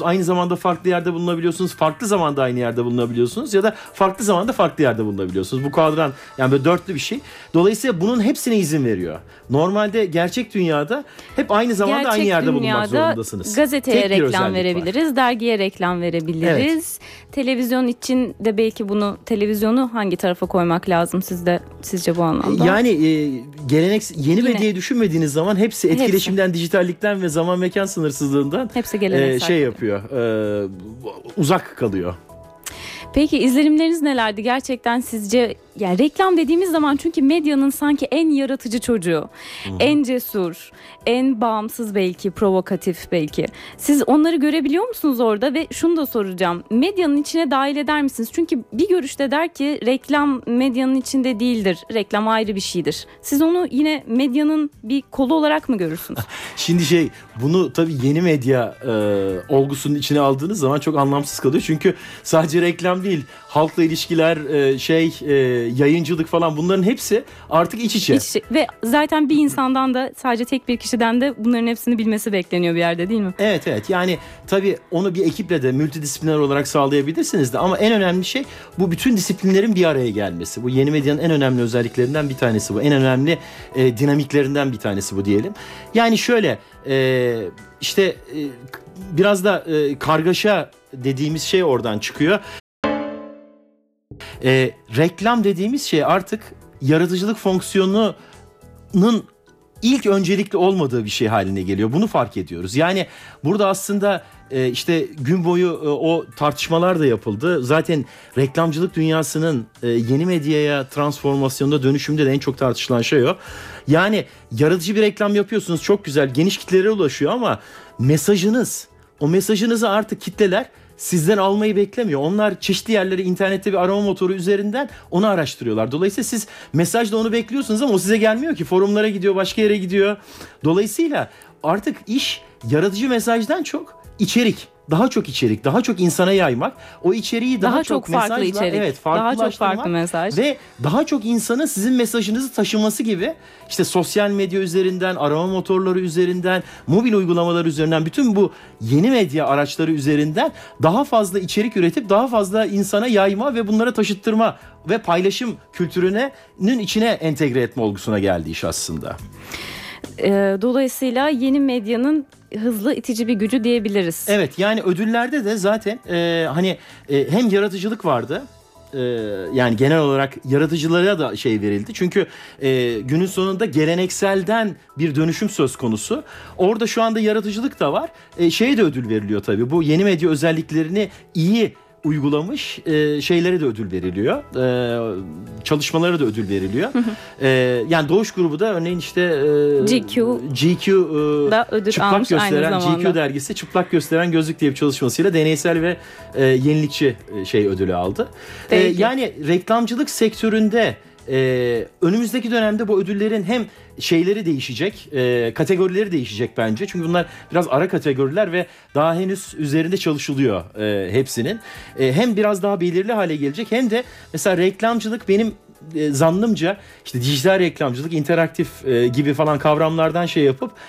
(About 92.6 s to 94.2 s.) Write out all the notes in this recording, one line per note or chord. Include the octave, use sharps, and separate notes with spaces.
A3 C#4 D4 C5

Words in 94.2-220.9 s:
E, reklam dediğimiz şey artık yaratıcılık fonksiyonunun ilk öncelikli olmadığı bir şey haline geliyor. Bunu fark ediyoruz. Yani burada aslında e, işte gün boyu e, o tartışmalar da yapıldı. Zaten reklamcılık dünyasının e, yeni medyaya transformasyonda dönüşümde de en çok tartışılan şey o. Yani yaratıcı bir reklam yapıyorsunuz çok güzel geniş kitlelere ulaşıyor ama mesajınız o mesajınızı artık kitleler sizden almayı beklemiyor. Onlar çeşitli yerleri internette bir arama motoru üzerinden onu araştırıyorlar. Dolayısıyla siz mesajda onu bekliyorsunuz ama o size gelmiyor ki. Forumlara gidiyor, başka yere gidiyor. Dolayısıyla artık iş yaratıcı mesajdan çok içerik. Daha çok içerik, daha çok insana yaymak. O içeriği daha, Daha çok farklı mesajla, içerik, evet, daha çok farklı mesaj. Ve daha çok insanın sizin mesajınızı taşıması gibi işte sosyal medya üzerinden, arama motorları üzerinden, mobil uygulamalar üzerinden bütün bu yeni medya araçları üzerinden daha fazla içerik üretip daha fazla insana yayma ve bunlara taşıttırma ve paylaşım kültürünün içine entegre etme olgusuna geldi iş aslında. Ee, dolayısıyla yeni medyanın hızlı itici bir gücü diyebiliriz. Evet yani ödüllerde de zaten e, hani e, hem yaratıcılık vardı e, yani genel olarak yaratıcılara da şey verildi. Çünkü e, günün sonunda gelenekselden bir dönüşüm söz konusu. Orada şu anda yaratıcılık da var. E, şeye de ödül veriliyor tabii. Bu yeni medya özelliklerini iyi uygulamış e, şeylere de ödül veriliyor. E, çalışmalara da ödül veriliyor. E, yani Doğuş grubu da örneğin işte e, GQ GQ e, Da ödül çıplak almış aynı gösteren zamanda. GQ dergisi çıplak gösteren gözlük diye bir çalışmasıyla deneysel ve e, yenilikçi e, şey ödülü aldı. E, yani reklamcılık sektöründe e, önümüzdeki dönemde bu ödüllerin hem şeyleri değişecek, e, kategorileri değişecek bence. Çünkü bunlar biraz ara kategoriler ve daha henüz üzerinde çalışılıyor e, hepsinin. E, hem biraz daha belirli hale gelecek hem de mesela reklamcılık benim e, zannımca işte dijital reklamcılık, interaktif e, gibi falan kavramlardan şey yapıp